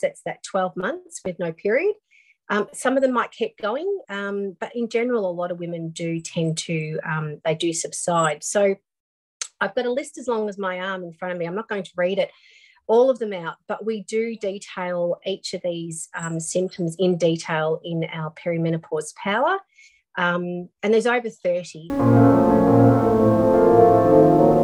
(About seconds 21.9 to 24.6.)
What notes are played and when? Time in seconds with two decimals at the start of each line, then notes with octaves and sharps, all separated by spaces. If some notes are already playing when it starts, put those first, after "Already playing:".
Already playing: C#4
21.99 A#2 F3
22.16 F3 A3
22.32 F3 F#3
22.50 A#3 C#4
22.67 A#2 C4
22.84 A3 A#3
22.95 A#3
23.01 A2 A3
23.19 C4
23.35 F3
23.53 A#3 F4
23.70 A2
23.78 A3
23.87 C4
24.04 D#3 F3
24.21 F3 F4
24.38 F#3 A#3